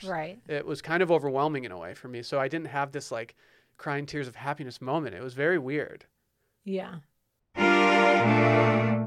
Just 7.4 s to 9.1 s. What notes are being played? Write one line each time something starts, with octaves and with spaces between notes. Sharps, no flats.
G3 D4 F4 A#4
A#2 A3 D4